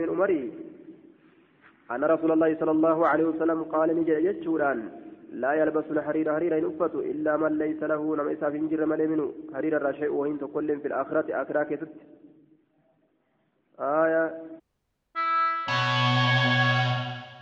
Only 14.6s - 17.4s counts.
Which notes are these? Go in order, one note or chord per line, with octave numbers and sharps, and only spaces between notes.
E4
B2 C#5